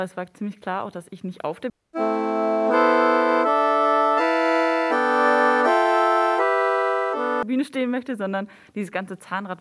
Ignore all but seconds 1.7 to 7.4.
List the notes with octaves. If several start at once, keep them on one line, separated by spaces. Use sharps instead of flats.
A3 C4 E4
B3 E4 A4 C5
D4 A4 E5
E4 B4 F5 A5
B3 D4 A4 D5 G5
F4 A4 E5 G5
G4 B4 E5
B3 D4 A4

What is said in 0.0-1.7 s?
es war ziemlich klar auch, dass ich nicht auf der